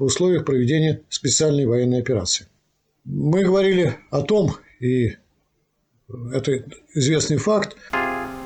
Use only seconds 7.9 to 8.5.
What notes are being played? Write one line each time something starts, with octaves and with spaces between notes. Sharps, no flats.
C3 F4 G#4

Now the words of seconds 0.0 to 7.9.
условиях проведения специальной военной операции. Мы говорили о том, и это известный факт,